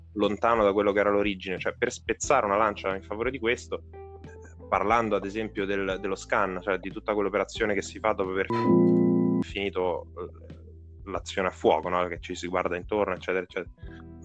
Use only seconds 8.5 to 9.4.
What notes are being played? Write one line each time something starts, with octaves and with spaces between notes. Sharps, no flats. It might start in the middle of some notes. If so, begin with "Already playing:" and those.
Already playing: A#2 B5
F3 G#3 C4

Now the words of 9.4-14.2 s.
finito l'azione a fuoco, no? che ci si guarda intorno, eccetera, eccetera.